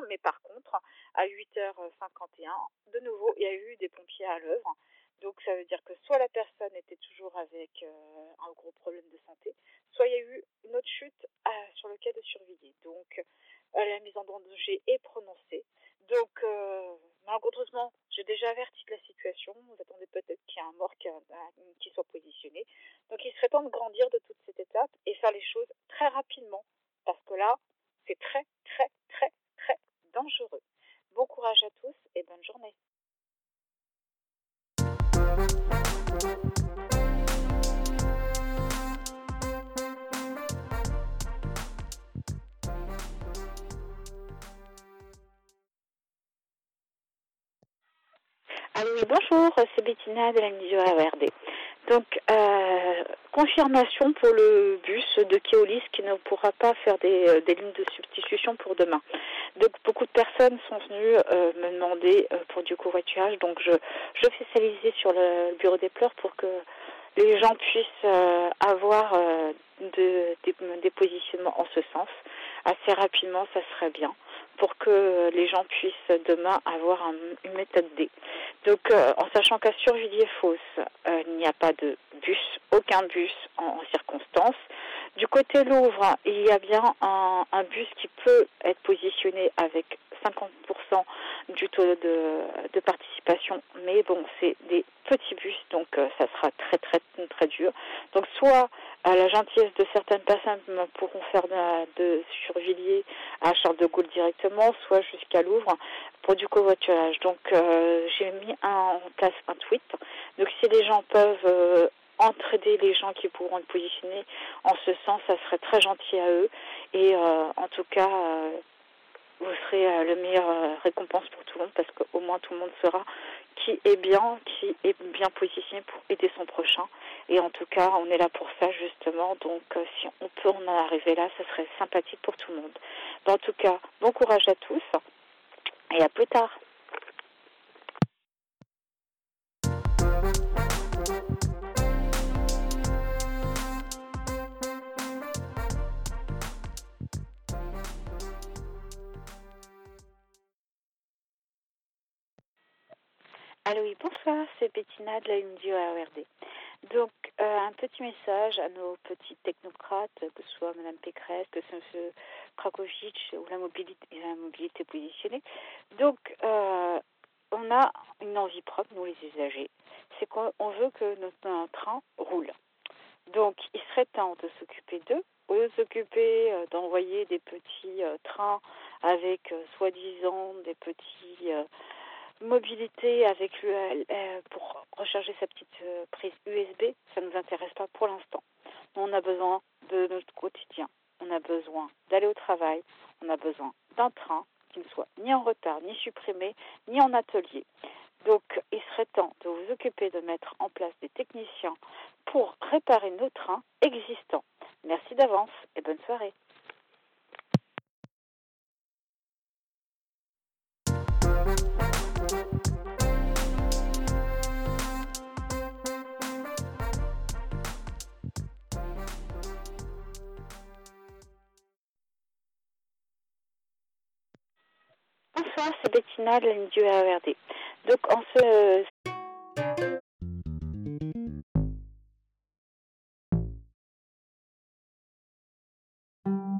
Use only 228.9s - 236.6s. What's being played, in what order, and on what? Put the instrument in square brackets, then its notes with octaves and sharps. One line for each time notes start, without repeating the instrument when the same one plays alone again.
[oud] F#4
C#3 D4
C4 F4
[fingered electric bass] F2
D#2
D#2
G#2
D3
D#3
A#3
D2
[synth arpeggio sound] G#1
A1
[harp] G3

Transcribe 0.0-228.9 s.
Mais par contre, à 8h51, de nouveau, il y a eu des pompiers à l'œuvre. Donc ça veut dire que soit la personne était toujours avec euh, un gros problème de santé, soit il y a eu une autre chute euh, sur le quai de Survilliers. Donc euh, la mise en danger est prononcée. Donc euh, malheureusement, j'ai déjà averti de la situation. Vous attendez peut-être qu'il y ait un mort qui, qui soit positionné. Donc il serait temps de grandir de toute cette étape et faire les choses très rapidement. Parce que là, c'est très, très, très, Oui, bonjour, c'est Bettina de la Mission RERD. Donc, euh, confirmation pour le bus de Keolis qui ne pourra pas faire des, euh, lignes de substitution pour demain. Donc, beaucoup de personnes sont venues euh, me demander euh, pour du covoiturage. Donc, je, je fais saliser sur le bureau des pleurs pour que les gens puissent avoir de, des, des positionnements en ce sens. Assez rapidement, ça serait bien pour que les gens puissent demain avoir un, une méthode D. Donc, euh, en sachant qu'à Survilliers-Fosse, euh, il n'y a pas de bus, aucun bus en, circonstance. Du côté Louvre, il y a bien un, bus qui peut être positionné avec 50% du taux de, de, participation, mais bon, c'est des petits bus, donc euh, ça sera très très très dur. Donc, soit à la gentillesse de certaines personnes pourront faire de, de Survilliers à Charles de Gaulle directement, soit jusqu'à Louvre du covoiturage. Donc euh, j'ai mis un, en place un tweet. Donc si les gens peuvent euh, entraider les gens qui pourront être positionnés en ce sens, ça serait très gentil à eux. Et euh, en tout cas, vous serez le meilleur récompense pour tout le monde parce qu'au moins tout le monde saura qui est bien, qui est bien positionné pour aider son prochain. Et en tout cas, on est là pour ça justement. Donc, euh, si on peut en arriver là, ça serait sympathique pour tout le monde. En tout cas, bon courage à tous et à plus tard. Allô, oui, bonsoir, c'est Bettina de la Undio AERD. Donc, euh, un petit message à nos petits technocrates, que ce soit Mme Pécresse, que ce soit M. Krakowicz ou la mobilité, la mobilité positionnée. Donc, euh, on a une envie propre, nous les usagers, c'est qu'on veut que notre train roule. Donc, il serait temps de s'occuper d'eux, au lieu de s'occuper euh, d'envoyer des petits trains avec, soi-disant, des petits mobilité avec euh, pour recharger sa petite euh, prise USB, ça ne nous intéresse pas pour l'instant. On a besoin de notre quotidien. On a besoin d'aller au travail. On a besoin d'un train qui ne soit ni en retard, ni supprimé, ni en atelier. Donc, il serait temps de vous occuper de mettre en place des techniciens pour réparer nos trains existants. Merci d'avance et bonne soirée. C'est Bettina de la du AERD. Donc en ce,